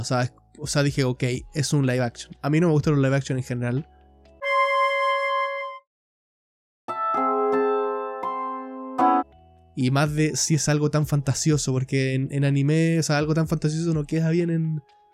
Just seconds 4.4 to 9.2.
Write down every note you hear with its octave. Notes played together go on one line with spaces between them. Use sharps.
C#5 C6
E5 A5
C4 G#4
C4 A5
C6
B3 C#4 E4 F#5